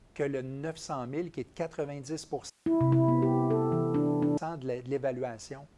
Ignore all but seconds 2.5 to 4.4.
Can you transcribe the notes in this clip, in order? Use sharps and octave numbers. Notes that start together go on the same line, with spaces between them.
E4
C3
E4
B3
G4
A4
E3
D4
D4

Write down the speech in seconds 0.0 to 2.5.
que le 900 000 qui est 90